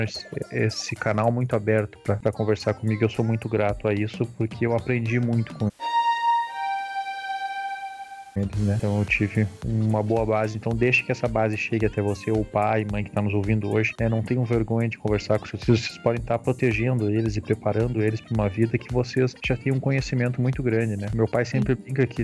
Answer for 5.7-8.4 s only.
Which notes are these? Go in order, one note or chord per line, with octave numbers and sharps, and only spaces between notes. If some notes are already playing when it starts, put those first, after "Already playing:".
A#5
G5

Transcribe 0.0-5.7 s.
esse, esse canal muito aberto para conversar comigo. Eu sou muito grato a isso porque eu aprendi muito com